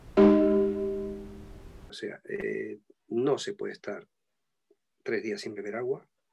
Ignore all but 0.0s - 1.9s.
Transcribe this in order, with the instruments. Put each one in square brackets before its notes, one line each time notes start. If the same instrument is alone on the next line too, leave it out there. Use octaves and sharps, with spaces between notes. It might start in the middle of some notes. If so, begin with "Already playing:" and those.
[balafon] G#3 D#4 G4 D#5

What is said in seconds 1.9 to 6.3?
O sea, eh, no se puede estar tres días sin beber agua,